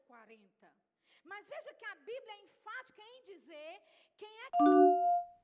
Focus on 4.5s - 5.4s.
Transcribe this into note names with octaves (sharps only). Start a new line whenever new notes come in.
F5
D4
F#4
F5